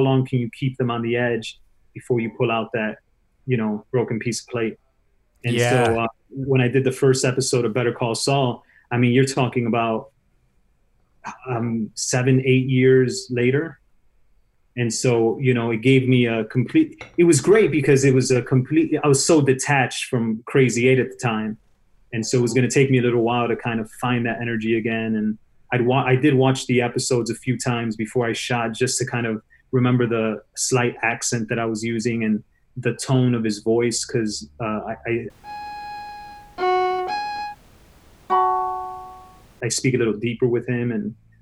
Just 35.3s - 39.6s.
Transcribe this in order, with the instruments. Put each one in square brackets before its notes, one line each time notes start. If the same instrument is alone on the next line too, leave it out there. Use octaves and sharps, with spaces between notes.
[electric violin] G#5
F#4
G#5
[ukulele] F#4 A5 B5